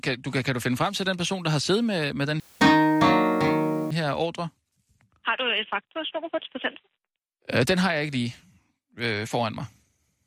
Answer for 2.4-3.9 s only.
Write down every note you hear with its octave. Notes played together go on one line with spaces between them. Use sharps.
D#3 D#4
F#3 A#3 D4
D#3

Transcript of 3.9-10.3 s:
her ordre? Har du et faktursnummer på procent? Øh, den har jeg ikke lige øh, foran mig.